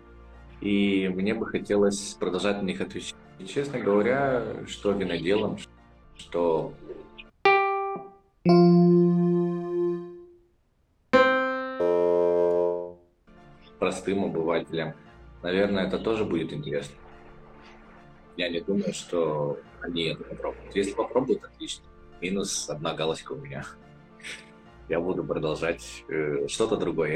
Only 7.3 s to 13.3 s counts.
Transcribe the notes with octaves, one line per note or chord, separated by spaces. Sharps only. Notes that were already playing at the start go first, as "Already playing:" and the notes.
G4
F3 F4
C4
F2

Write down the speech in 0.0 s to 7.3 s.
и мне бы хотелось продолжать на них отвечать. Честно говоря, что виноделам, что